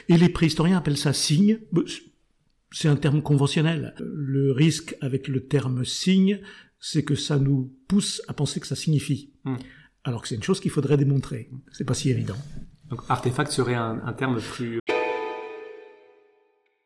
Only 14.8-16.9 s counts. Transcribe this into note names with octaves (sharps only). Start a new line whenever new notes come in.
G#4 A4 B4 D#5 F#5 G5